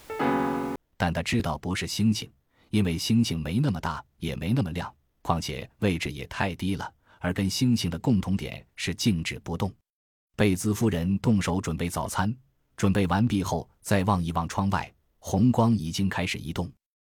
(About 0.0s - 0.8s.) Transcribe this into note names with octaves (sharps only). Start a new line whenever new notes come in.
A4
D#2 C#3 F#3 B3 G#4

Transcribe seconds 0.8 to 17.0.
但他知道不是星星，因为星星没那么大，也没那么亮，况且位置也太低了。而跟星星的共同点是静止不动。贝兹夫人动手准备早餐。准备完毕后，再望一望窗外，红光已经开始移动。